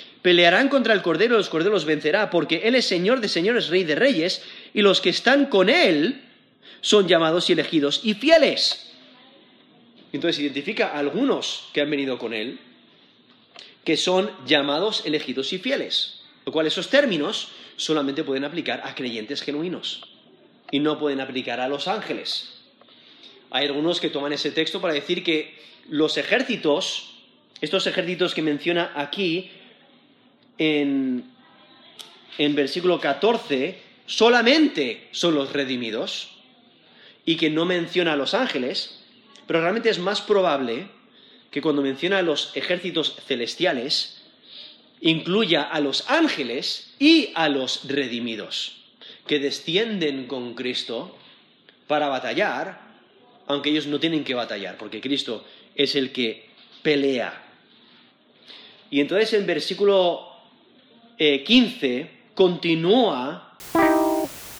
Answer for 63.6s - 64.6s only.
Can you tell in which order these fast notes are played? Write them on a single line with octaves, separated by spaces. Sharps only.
E4 G4 D#4